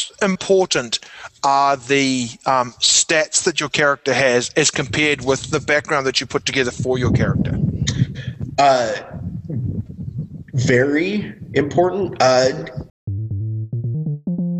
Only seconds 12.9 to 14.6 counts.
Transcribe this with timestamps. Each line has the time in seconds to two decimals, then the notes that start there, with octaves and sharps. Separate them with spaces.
13.07 G2
13.18 A2
13.31 G2
13.40 A2
13.73 A#2
13.84 A#2
13.94 D#3
14.06 D3
14.27 F3
14.38 F3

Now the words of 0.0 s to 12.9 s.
important are the um, stats that your character has as compared with the background that you put together for your character? Uh, very important. Uh,